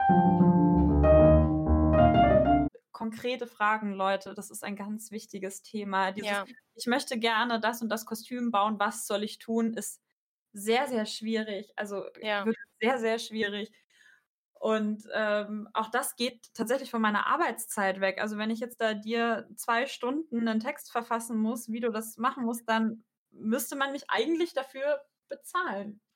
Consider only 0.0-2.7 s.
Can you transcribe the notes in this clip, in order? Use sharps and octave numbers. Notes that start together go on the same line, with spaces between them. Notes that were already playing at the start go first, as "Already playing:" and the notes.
Already playing: G5
F3
G2
F3
D3
D2
D2
D#3 D#5
D#2
D#3
D#3
D#2
D#3
D#5
A#2 F5
C2 F5
D5
C2 D#5
D3 F5